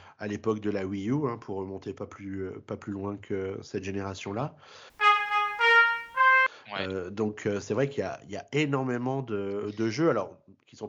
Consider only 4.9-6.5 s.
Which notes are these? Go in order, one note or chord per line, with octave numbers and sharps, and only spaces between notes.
G#4
G#4
A#4
C5